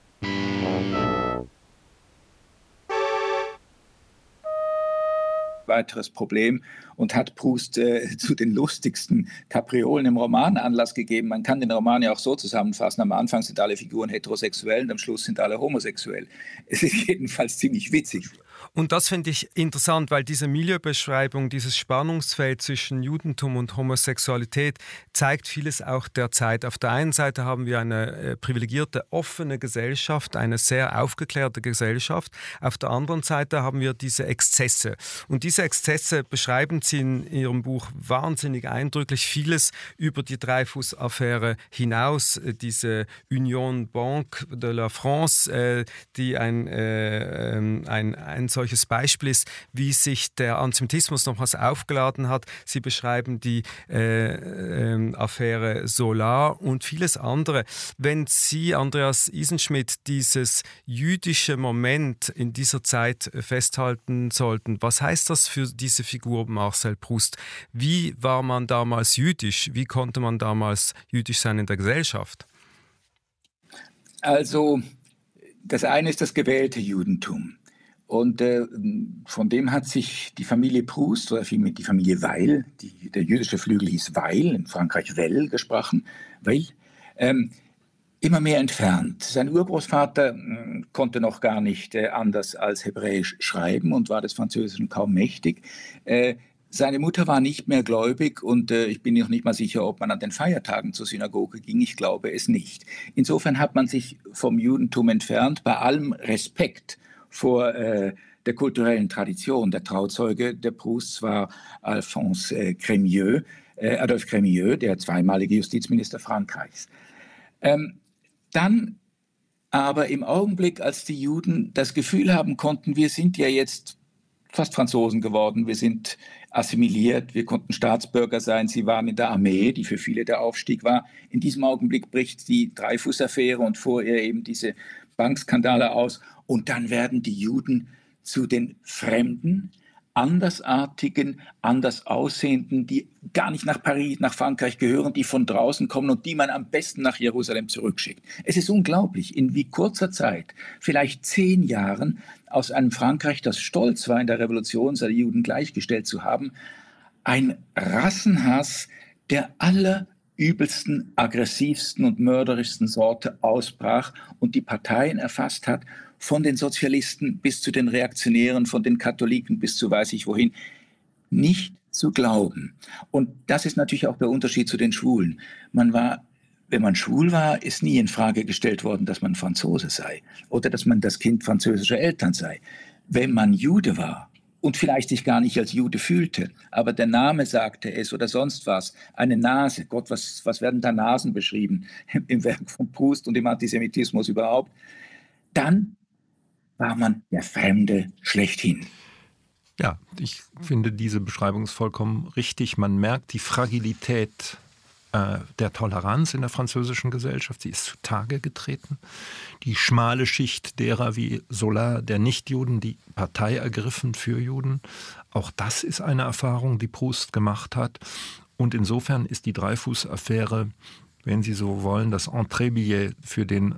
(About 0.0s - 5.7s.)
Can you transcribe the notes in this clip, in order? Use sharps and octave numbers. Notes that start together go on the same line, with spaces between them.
G2 A#2 B5
F#2
B1 A4 D#5 E5
G4 A4 C#5 A5 D6
D#5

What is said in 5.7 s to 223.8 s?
weiteres Problem und hat Proust äh, zu den lustigsten Kapriolen im Roman Anlass gegeben. Man kann den Roman ja auch so zusammenfassen. Am Anfang sind alle Figuren heterosexuell und am Schluss sind alle homosexuell. Es ist jedenfalls ziemlich witzig. Und das finde ich interessant, weil diese Milieubeschreibung, dieses Spannungsfeld zwischen Judentum und Homosexualität zeigt vieles auch der Zeit. Auf der einen Seite haben wir eine äh, privilegierte, offene Gesellschaft, eine sehr aufgeklärte Gesellschaft. Auf der anderen Seite haben wir diese Exzesse. Und diese Exzesse beschreiben Sie in Ihrem Buch wahnsinnig eindrücklich vieles über die Dreyfus-Affäre hinaus. Äh, diese Union Banque de la France, äh, die ein, ähm, ein, ein solches Beispiel ist, wie sich der Antisemitismus nochmals aufgeladen hat. Sie beschreiben die äh, äh, Affäre Solar und vieles andere. Wenn Sie, Andreas Isenschmidt, dieses jüdische Moment in dieser Zeit festhalten sollten, was heißt das für diese Figur Marcel Proust? Wie war man damals jüdisch? Wie konnte man damals jüdisch sein in der Gesellschaft? Also, das eine ist das gewählte Judentum. Und äh, von dem hat sich die Familie Proust oder vielmehr die Familie Weil, die, der jüdische Flügel hieß Weil, in Frankreich Well gesprochen, Weil, ähm, immer mehr entfernt. Sein Urgroßvater äh, konnte noch gar nicht äh, anders als Hebräisch schreiben und war des Französischen kaum mächtig. Äh, seine Mutter war nicht mehr gläubig und äh, ich bin noch nicht mal sicher, ob man an den Feiertagen zur Synagoge ging. Ich glaube es nicht. Insofern hat man sich vom Judentum entfernt, bei allem Respekt vor äh, der kulturellen Tradition. Der Trauzeuge der Proust war Alphonse äh, Crémieux, äh, Adolphe Crémieux, der zweimalige Justizminister Frankreichs. Ähm, dann aber im Augenblick, als die Juden das Gefühl haben konnten, wir sind ja jetzt fast Franzosen geworden, wir sind assimiliert, wir konnten Staatsbürger sein, sie waren in der Armee, die für viele der Aufstieg war. In diesem Augenblick bricht die Dreyfus-Affäre und vor ihr eben diese Bankskandale aus und dann werden die Juden zu den Fremden, andersartigen, anders aussehenden, die gar nicht nach Paris, nach Frankreich gehören, die von draußen kommen und die man am besten nach Jerusalem zurückschickt. Es ist unglaublich, in wie kurzer Zeit, vielleicht zehn Jahren, aus einem Frankreich, das stolz war, in der Revolution seine Juden gleichgestellt zu haben, ein Rassenhass der aller übelsten, aggressivsten und mörderischsten Sorte ausbrach und die Parteien erfasst hat, von den Sozialisten bis zu den Reaktionären, von den Katholiken bis zu weiß ich wohin, nicht zu glauben. Und das ist natürlich auch der Unterschied zu den Schwulen. Man war wenn man schwul war, ist nie in Frage gestellt worden, dass man Franzose sei oder dass man das Kind französischer Eltern sei. Wenn man Jude war, und vielleicht sich gar nicht als Jude fühlte, aber der Name sagte es oder sonst was, eine Nase, Gott, was, was werden da Nasen beschrieben im Werk von Proust und im Antisemitismus überhaupt, dann war man der Fremde schlechthin. Ja, ich finde diese Beschreibung ist vollkommen richtig. Man merkt die Fragilität äh, der Toleranz in der französischen Gesellschaft. Sie ist zutage getreten. Die schmale Schicht derer wie Solar, der Nichtjuden, die Partei ergriffen für Juden. Auch das ist eine Erfahrung, die Proust gemacht hat. Und insofern ist die Dreifuß-Affäre, wenn Sie so wollen, das Entrebillet für den